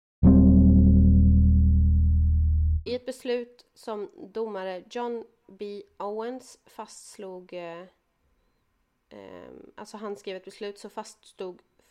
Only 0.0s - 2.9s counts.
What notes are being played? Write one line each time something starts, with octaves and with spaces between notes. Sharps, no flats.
D#1 F#3 G3 C4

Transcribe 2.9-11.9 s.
i ett beslut som domare John B. Owens fastslog uh, um, Alltså han skrev ett beslut så faststod,